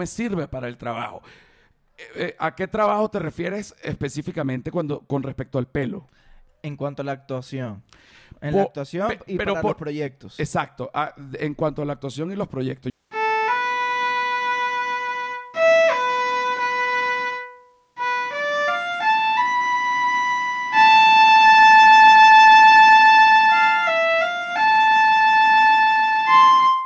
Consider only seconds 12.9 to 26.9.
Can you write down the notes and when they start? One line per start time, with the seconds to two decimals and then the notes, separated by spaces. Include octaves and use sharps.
13.14 A4
13.48 B4
15.56 E5
15.91 B4
16.60 B4
17.99 B4
18.33 D5
18.68 F5
19.03 A5
19.37 B5
20.75 A5
23.51 F5
23.87 E5
24.21 F5
24.55 A5
26.29 C6